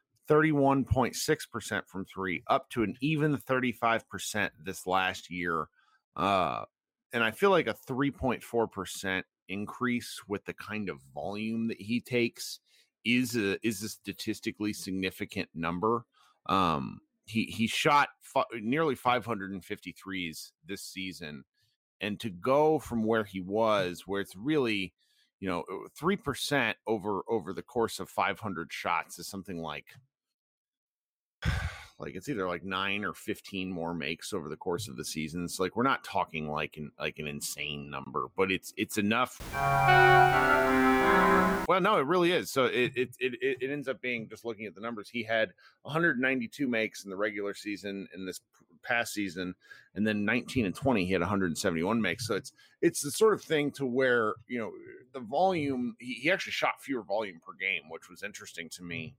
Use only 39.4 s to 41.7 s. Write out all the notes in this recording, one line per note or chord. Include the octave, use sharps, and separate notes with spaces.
C#3 G5
F#4
C3 D4 E5 F6
C4
F#3 G#3 E4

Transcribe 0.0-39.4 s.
31.6% from three, up to an even 35% this last year. Uh, and I feel like a 3.4% increase with the kind of volume that he takes is a is a statistically significant number. Um, he he shot f- nearly 553s this season, and to go from where he was, where it's really, you know, three percent over over the course of 500 shots is something like like it's either like nine or 15 more makes over the course of the season. So like we're not talking like an like an insane number, but it's it's enough.